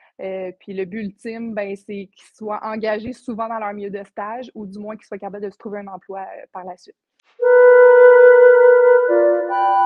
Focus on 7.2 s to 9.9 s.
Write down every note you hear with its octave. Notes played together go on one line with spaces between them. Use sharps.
A#4 B4
F4 D5
G5 B5 F#6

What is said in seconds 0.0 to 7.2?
puis le but ultime, ben, c'est qu'ils soient engagés souvent dans leur milieu de stage ou du moins qu'ils soient capables de se trouver un emploi par la suite.